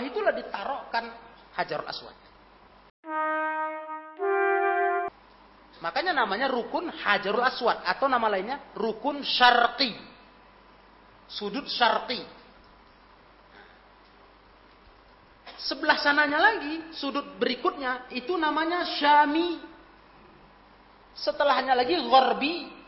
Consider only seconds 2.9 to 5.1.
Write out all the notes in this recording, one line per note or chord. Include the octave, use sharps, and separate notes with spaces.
D#4
F4 G4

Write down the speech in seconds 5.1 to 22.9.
Makanya namanya rukun Hajarul Aswad atau nama lainnya rukun syarqi. Sudut syarqi. Sebelah sananya lagi, sudut berikutnya, itu namanya Syami. Setelahnya lagi Gorbi,